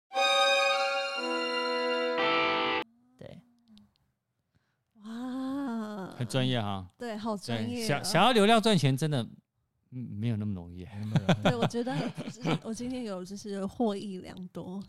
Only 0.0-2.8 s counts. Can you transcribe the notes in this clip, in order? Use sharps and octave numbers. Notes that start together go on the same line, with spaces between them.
C#5 G5 D#6
F6
B3 E4
G4 A4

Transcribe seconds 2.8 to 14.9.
对，哇，很专业哈，对，好专业。想想要流量赚钱，真的嗯没有那么容易。对，我觉得我今天有就是获益良多。